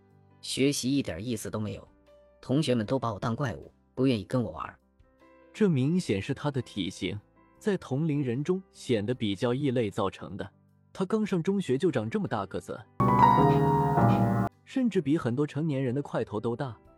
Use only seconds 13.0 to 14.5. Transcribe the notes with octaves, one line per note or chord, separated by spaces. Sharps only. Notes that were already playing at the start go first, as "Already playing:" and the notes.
Already playing: C#2 B2 G3 C#6
B5
B5
A#5
D#2 C#3 G#3
B1 A#2 G3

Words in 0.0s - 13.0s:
：“学习一点意思都没有，同学们都把我当怪物，不愿意跟我玩。”这明显是他的体型在同龄人中显得比较异类造成的。他刚上中学就长这么大个子，